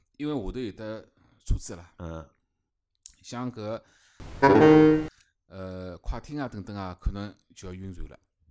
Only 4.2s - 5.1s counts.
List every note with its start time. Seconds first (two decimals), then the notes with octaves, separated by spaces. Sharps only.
4.43 C#3
4.48 G2
4.54 A2
4.60 D#3